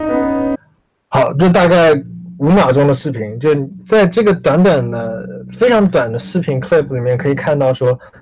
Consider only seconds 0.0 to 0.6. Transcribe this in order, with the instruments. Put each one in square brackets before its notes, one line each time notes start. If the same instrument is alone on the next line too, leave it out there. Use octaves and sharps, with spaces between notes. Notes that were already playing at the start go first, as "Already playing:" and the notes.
Already playing: [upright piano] D#4
[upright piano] B3 [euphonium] C#4